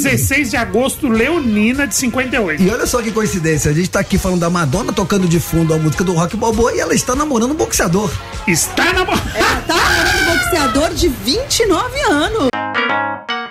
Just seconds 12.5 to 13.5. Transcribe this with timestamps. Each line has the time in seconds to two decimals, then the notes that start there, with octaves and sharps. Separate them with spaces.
12.53 G#2 C4
12.75 A#3 B3 C#4 A#4
12.89 G#2 C#4
13.29 A#3 F#5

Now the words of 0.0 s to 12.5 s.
16 de agosto, leonina de 58. E olha só que coincidência, a gente tá aqui falando da Madonna tocando de fundo a música do Rock Balboa e ela está namorando um boxeador. Está na. Ela tá namorando um boxeador de 29 anos.